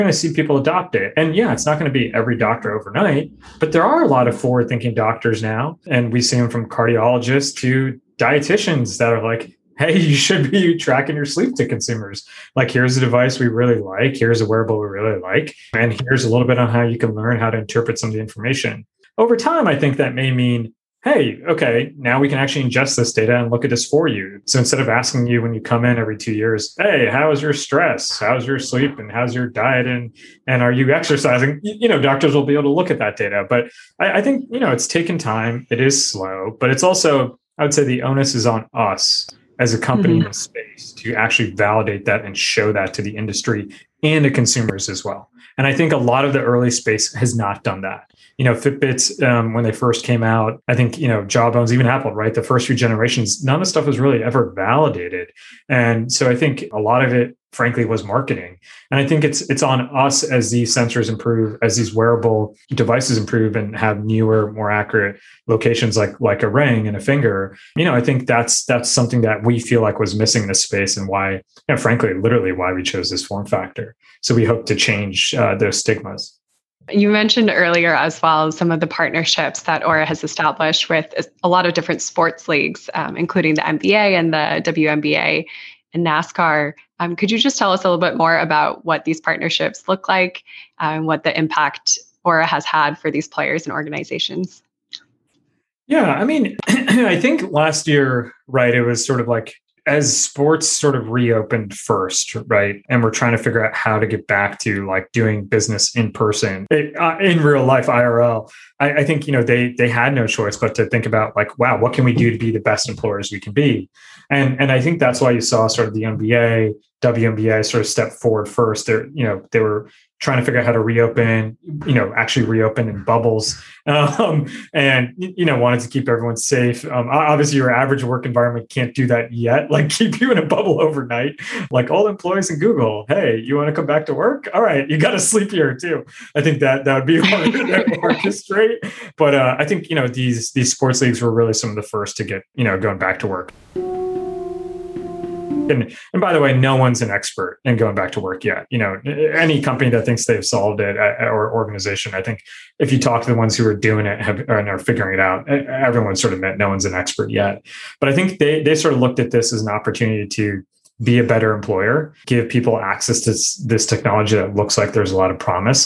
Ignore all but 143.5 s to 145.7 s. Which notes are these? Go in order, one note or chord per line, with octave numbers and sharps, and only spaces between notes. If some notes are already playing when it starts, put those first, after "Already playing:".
F#4
F#4
F4
F4
F4
D4